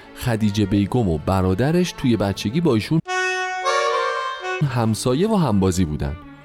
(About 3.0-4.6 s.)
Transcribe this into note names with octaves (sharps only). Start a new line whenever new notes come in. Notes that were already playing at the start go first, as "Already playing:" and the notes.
F#4
A#4 C#5 D5
C5
F#4